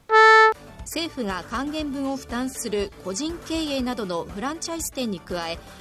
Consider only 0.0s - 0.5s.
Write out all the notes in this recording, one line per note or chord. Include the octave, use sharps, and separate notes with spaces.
A4